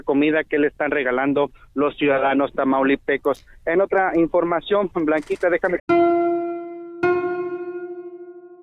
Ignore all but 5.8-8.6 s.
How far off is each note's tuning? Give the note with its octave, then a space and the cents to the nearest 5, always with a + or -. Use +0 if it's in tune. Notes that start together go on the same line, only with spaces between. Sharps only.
F4 -30
F4 +35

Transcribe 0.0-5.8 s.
comida que le están regalando los ciudadanos tamaulipecos. En otra información, Blanquita, déjame